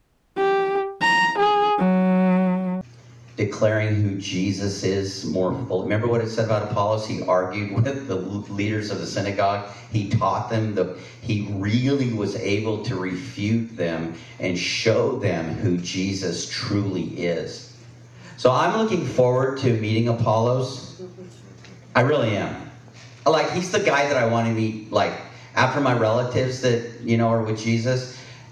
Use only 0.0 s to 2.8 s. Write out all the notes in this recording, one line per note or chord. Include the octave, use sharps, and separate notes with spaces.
G4
A#5
G#4
F#3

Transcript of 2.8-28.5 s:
declaring who Jesus is more full. Remember what it said about Apollos? He argued with the leaders of the synagogue. He taught them the he really was able to refute them and show them who Jesus truly is. So I'm looking forward to meeting Apollos. I really am. Like he's the guy that I want to meet like after my relatives that, you know, are with Jesus